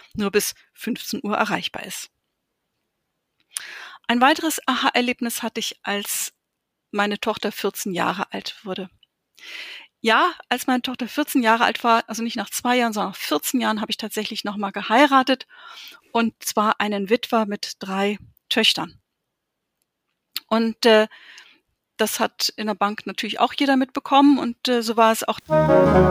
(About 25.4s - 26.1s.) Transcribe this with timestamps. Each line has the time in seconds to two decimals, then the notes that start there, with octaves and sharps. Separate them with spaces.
25.49 D#2 D#4
25.67 D#3 F#3 C#4
25.85 D#2 G#3
25.93 F#3